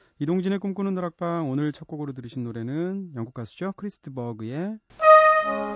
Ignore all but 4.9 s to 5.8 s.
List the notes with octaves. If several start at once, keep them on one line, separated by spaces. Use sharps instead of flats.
D#5
G#3 C#4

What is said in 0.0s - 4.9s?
이동진의 꿈꾸는 다락방 오늘 첫 곡으로 들으신 노래는 영국 가수죠. 크리스 드 버그의